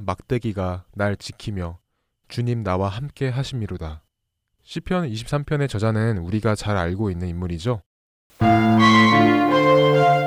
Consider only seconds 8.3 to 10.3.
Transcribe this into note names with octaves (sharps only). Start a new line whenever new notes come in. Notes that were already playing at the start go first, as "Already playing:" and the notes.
A2 F5
C6 C#6 B6
D3 F4
C5 C6
F5